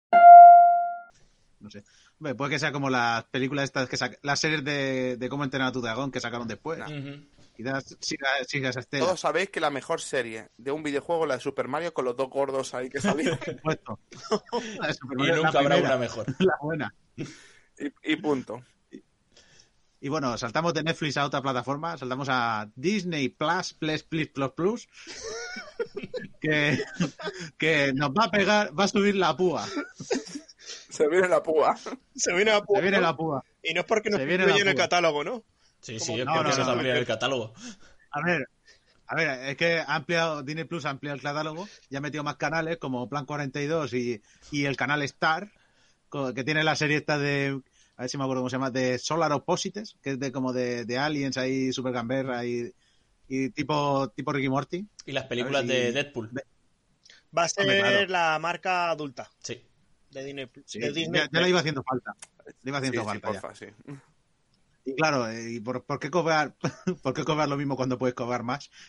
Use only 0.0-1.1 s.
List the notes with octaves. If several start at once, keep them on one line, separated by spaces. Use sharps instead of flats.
F5